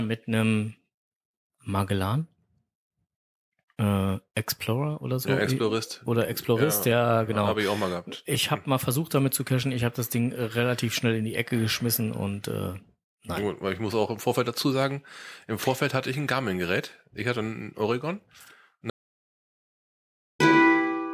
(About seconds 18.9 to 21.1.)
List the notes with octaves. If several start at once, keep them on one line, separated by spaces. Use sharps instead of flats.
E4 G4 B4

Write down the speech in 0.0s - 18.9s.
mit einem Magellan äh, Explorer oder so. Ja, Explorist. Oder Explorist, ja, genau. Habe ich auch mal gehabt. Ich habe mal versucht damit zu cachen. Ich habe das Ding äh, relativ schnell in die Ecke geschmissen und äh, nein. Gut, Weil ich muss auch im Vorfeld dazu sagen, im Vorfeld hatte ich ein Garmin-Gerät. Ich hatte ein Oregon und